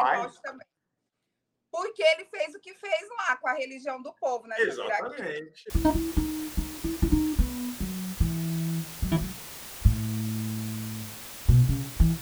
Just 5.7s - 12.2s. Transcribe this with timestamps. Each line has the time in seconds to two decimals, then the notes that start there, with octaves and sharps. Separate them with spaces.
5.75 E4
5.85 D#4
5.95 E4
6.17 D#4
6.57 D#4
6.84 E4
7.02 E4
7.12 D#4
7.39 B3
7.80 F#3
8.20 E3
9.02 F#3
9.11 E3
9.21 F#3
9.85 A2
11.49 B2
11.69 C#3
12.00 E3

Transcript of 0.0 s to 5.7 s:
ele volte também. Porque ele fez o que fez lá com a religião do povo, né? Exatamente,